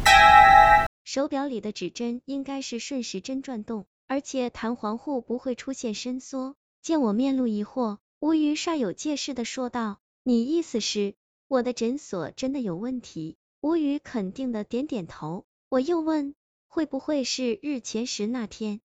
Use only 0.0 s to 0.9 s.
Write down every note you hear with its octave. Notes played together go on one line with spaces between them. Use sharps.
E5 G5 G#5 E6 A#6 B6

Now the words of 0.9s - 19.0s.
手表里的指针应该是顺时针转动。而且弹簧护不会出现伸缩。见我面露疑惑，吴瑜煞有介事的说道：“你意思是，我的诊所真的有问题？”吴瑜肯定的点点头。我又问：“会不会是日前时那天，